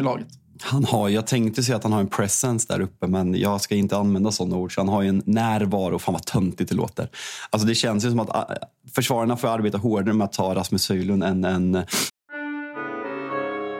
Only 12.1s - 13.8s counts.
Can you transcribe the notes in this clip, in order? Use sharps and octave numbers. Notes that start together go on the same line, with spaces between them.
D4
A2 C#3 B3
C#4 G4 A4 A#4
G#2 C#3 C#5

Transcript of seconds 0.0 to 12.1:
laget. Han har, jag tänkte säga att han har en presence där uppe, men jag ska inte använda sådana ord. Så han har ju en närvaro. Fan vad töntigt det låter. Alltså det känns ju som att eh, försvararna får arbeta hårdare med att ta Rasmus Höjlund än en